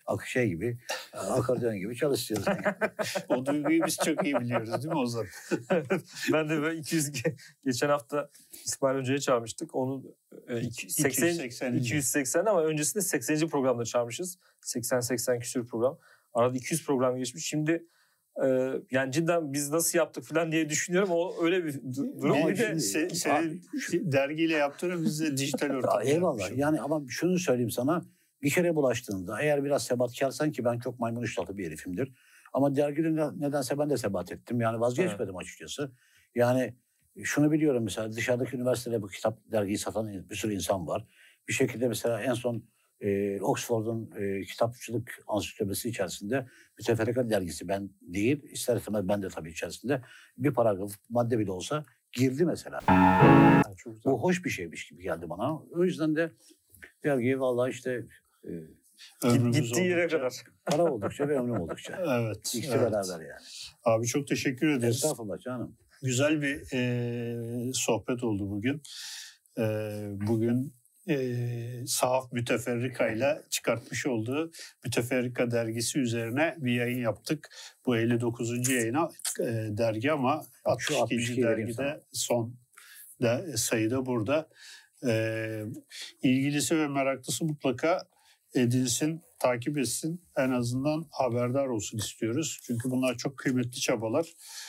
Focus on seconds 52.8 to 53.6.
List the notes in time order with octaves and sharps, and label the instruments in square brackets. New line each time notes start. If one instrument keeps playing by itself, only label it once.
[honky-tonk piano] F#2 A5
C#3 E3 A3 C#4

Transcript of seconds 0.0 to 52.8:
şey gibi, akordeon gibi çalışıyorsun. o duyguyu biz çok iyi biliyoruz değil mi Ozan? ben de böyle 200 geçen hafta İsmail Hoca'ya çağırmıştık. Onu 80, 280, 280 ama öncesinde 80. programda çağırmışız. 80-80 küsür program. Arada 200 program geçmiş. Şimdi ee, yani cidden biz nasıl yaptık falan diye düşünüyorum. O öyle bir durum. Bir de se, senin dergiyle yaptığını biz de dijital ortamda Eyvallah. Yapmışım. Yani ama şunu söyleyeyim sana. Bir kere bulaştığında eğer biraz sebatkarsan ki ben çok maymun iştahlı bir herifimdir. Ama dergide nedense ben de sebat ettim. Yani vazgeçmedim evet. açıkçası. Yani şunu biliyorum mesela dışarıdaki üniversitede bu kitap dergiyi satan bir sürü insan var. Bir şekilde mesela en son e, Oxford'un e, kitapçılık ansiklopedisi içerisinde Müteferrika dergisi ben değil, ister istemez ben de tabii içerisinde bir paragraf madde bile olsa girdi mesela.